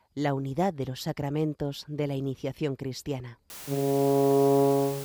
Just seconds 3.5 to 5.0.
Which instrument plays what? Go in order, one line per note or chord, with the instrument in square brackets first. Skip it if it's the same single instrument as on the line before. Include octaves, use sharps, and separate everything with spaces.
[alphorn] C#3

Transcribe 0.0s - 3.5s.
la unidad de los sacramentos de la iniciación cristiana.